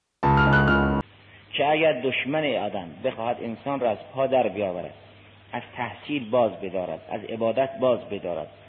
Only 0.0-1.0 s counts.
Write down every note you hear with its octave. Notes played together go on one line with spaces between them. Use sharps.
C#2 A5
F6
C#3 G#3
F#6
C#2 F6